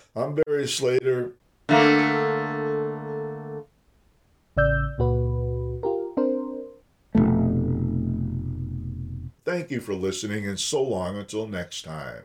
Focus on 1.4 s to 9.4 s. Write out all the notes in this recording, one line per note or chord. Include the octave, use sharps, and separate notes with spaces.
D3 A3 A#3
A1 C#3 D5 E6 G6
C#2 A#2 F#4 B4
F4 G4 A#4
C4 D4 A#4 C5
F1 D#2 B2 A3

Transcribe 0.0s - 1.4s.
I'm Barry Slater.